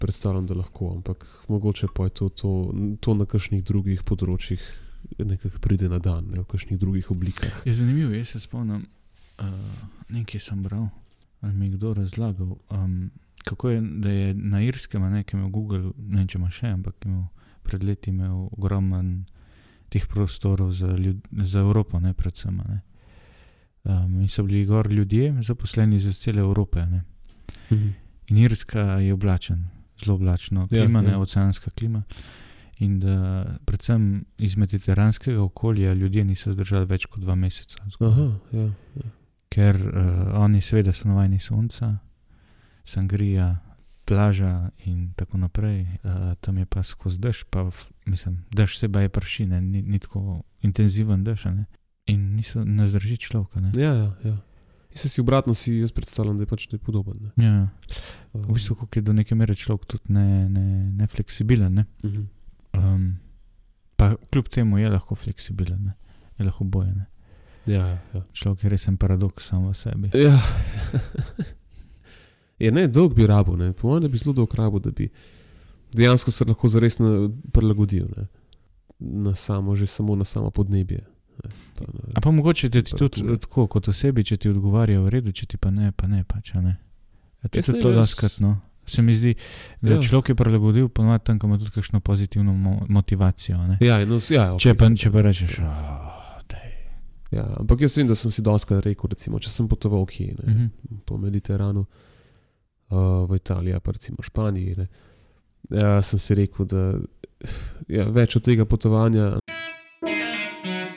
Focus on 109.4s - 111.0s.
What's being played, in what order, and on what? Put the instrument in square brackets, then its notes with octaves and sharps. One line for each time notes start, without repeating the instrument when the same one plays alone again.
[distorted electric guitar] E4
[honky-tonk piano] E4
[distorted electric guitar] G#3 [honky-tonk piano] D#4
[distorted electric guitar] A#3
G#3
F#3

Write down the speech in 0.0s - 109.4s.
predstavljam, da lahko, ampak mogoče pa je to, to, to na kakšnih drugih področjih nekako pride na dan, ne, v kakšnih drugih oblikah. Je zanimivo, jaz se spomnim, uh, nekaj sem bral. ali mi je kdo razlagal, um, kako je, da je na Irskem, a ne, ki je imel Google, ne če ima še, ampak imel pred leti imel ogromen teh prostorov za, ljud, za Evropo, ne predvsem. Ne. Um, in so bili gor ljudje, zaposleni iz cele Evrope. Ne. Mhm. In Irska je oblačen, zelo oblačno, Ja, klima, ja, ja. ne oceanska klima. In da predvsem iz mediteranskega okolja ljudje niso zdržali več kot dva meseca. Aha, ja. Ker uh, oni seveda so navajeni sonca, sangrija, plaža in tako naprej. Uh, tam je pa skozi dež, pa mislim, dež seba je pršine, ni, ni tako intenziven dež. Ne? In niso, ne zdrži človeka. Ne? Ja, ja, ja. Jaz si obratno si jaz predstavljam, da je pač je podoben. Ne? Ja, Um, v bistvu, je do neke mere človek tudi ne, ne, ne fleksibilen. Ne? mhm. Um, pa kljub temu je lahko fleksibilen, ne? je lahko bojen. Ja, ja, ja. Človek je resen paradoks sam v sebi. Ja. je ne, dolg bi rabo, ne. Po mojem, da bi zelo dolg rabo, da bi dejansko se lahko zares prilagodil ne. na samo, že samo na samo podnebje. Ne. Pa, ne, A pa mogoče ti tudi tako kot osebi, če ti odgovarja v redu, če ti pa ne, pa ne pač. Ne? Ja, je ne to daskrat. No. Se mi zdi, da Ja. človek je prilagodil, ponovadi tam, ima tudi kakšno pozitivno mo motivacijo. a ne. Ja, no, ja, Če, okay, pa, sem- če pa rečeš, "Ah, daj." Ja, ampak jaz vem, da sem si doskrat rekel, recimo, če sem potoval kje, ne, Mhm. po Mediteranu, uh, v Italiji, pa recimo Španiji. Ne, ja, sem si rekel, da ja, več od tega potovanja